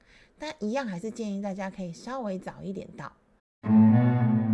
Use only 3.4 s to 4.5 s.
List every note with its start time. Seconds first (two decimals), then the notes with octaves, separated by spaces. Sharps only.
3.63 A2
3.91 B2
4.20 A2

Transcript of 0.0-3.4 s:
但一样还是建议大家可以稍微早一点到，